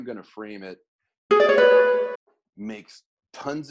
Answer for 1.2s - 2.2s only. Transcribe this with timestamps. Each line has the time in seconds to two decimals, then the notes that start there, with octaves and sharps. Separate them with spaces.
1.31 G#4
1.40 D5
1.49 C#5
1.58 B4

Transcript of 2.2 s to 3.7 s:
makes tons